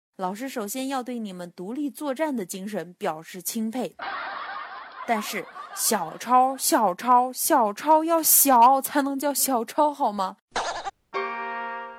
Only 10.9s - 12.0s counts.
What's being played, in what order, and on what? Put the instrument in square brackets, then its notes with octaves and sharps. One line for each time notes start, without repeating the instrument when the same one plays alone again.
[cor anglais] A#3 [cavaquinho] G4 C5 C#6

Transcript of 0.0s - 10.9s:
老师首先要对你们独立作战的精神表示钦佩，但是小抄、小抄、小抄要小才能叫小抄好吗？